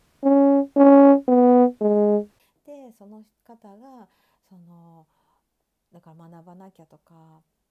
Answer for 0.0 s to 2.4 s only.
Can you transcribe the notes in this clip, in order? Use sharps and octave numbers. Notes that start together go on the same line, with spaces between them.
C#4
C#4
B3
G#3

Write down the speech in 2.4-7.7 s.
でその方がそのだから学ばなきゃとか